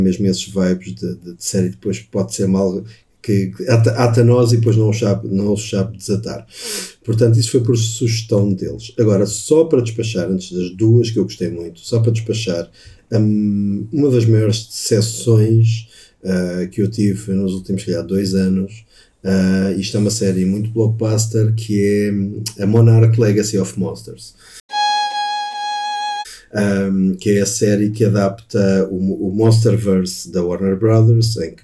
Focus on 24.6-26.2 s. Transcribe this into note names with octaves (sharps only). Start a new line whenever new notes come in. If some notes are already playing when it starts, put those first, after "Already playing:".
G#5
G#5
G#5